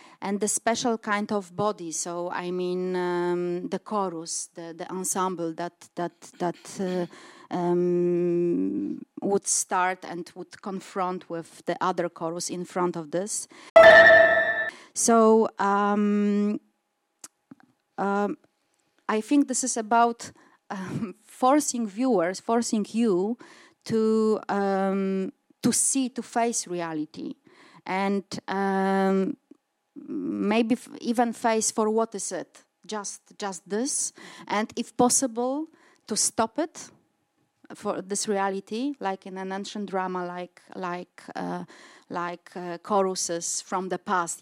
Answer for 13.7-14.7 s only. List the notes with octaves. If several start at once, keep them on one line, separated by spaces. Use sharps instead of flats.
E5
A6
A#6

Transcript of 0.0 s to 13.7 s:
and the special kind of body. So, I mean, um, the chorus, the, the ensemble that that that. Uh, um, would start and would confront with the other chorus in front of this.